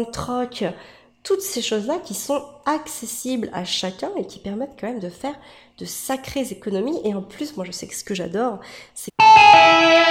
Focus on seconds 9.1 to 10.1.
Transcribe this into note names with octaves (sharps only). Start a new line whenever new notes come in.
A4
G#4
E4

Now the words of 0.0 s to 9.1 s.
de troc, toutes ces choses-là qui sont accessibles à chacun et qui permettent quand même de faire de sacrées économies. Et en plus, moi je sais que ce que j'adore, c'est